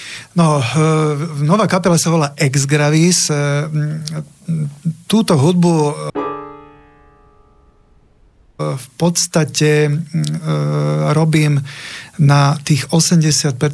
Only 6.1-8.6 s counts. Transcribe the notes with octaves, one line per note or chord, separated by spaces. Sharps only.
D3 G#4 B5 D6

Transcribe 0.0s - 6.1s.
No, nová kapela sa volá Ex Gravis túto hudbu e,